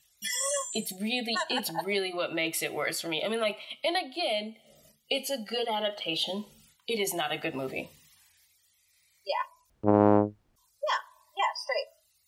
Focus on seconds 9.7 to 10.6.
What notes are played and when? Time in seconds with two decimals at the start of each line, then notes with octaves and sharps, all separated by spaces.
9.85 G#2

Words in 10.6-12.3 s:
yeah, yeah, straight.